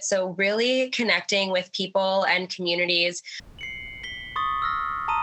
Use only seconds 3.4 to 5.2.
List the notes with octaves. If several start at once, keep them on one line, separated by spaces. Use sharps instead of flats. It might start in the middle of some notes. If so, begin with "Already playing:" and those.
C7 C#7 F#7
B6 G7
C6 C#6 D#6 A6
E6 F6 A#6
A5 A#5 C6 D#6 D#7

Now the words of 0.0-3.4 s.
So really connecting with people and communities